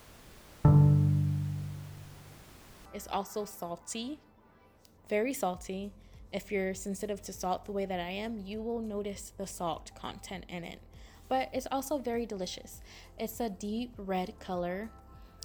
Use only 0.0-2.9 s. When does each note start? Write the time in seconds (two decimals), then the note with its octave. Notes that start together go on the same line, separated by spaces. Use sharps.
0.65 G2 D3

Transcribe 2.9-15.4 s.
It's also salty, very salty. If you're sensitive to salt the way that I am, you will notice the salt content in it. But it's also very delicious. It's a deep red color,